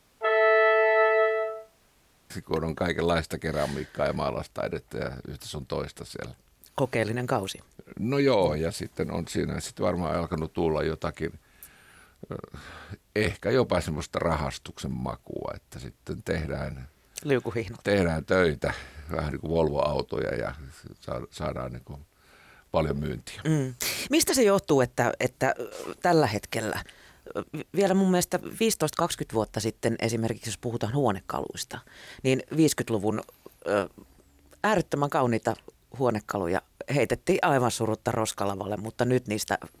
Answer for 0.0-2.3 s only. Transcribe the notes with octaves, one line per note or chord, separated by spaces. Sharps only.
A4 E5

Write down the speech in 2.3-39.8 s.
kun on kaikenlaista keramiikkaa ja maalastaidetta ja yhtä sun toista siellä. Kokeellinen kausi. No joo, ja sitten on siinä sitten varmaan alkanut tulla jotakin, ehkä jopa semmoista rahastuksen makua, että sitten tehdään, tehdään töitä, vähän niin kuin Volvo-autoja ja saadaan niin kuin paljon myyntiä. Mm. Mistä se johtuu, että, että tällä hetkellä– vielä mun mielestä 15-20 vuotta sitten esimerkiksi, jos puhutaan huonekaluista, niin 50-luvun ö, äärettömän kauniita huonekaluja heitettiin aivan surutta roskalavalle, mutta nyt niistä